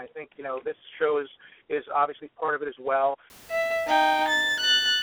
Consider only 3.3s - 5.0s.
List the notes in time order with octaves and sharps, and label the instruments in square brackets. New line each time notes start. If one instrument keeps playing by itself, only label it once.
[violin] E5
D#4 G5
A6
F#6 A6